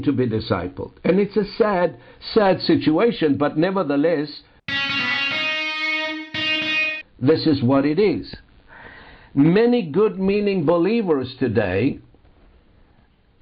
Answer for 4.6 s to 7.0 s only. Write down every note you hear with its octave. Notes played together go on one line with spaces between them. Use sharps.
C#4
C#4
B3
C#4
D#4
D#4
D#4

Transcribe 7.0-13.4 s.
this is what it is. Many good meaning believers today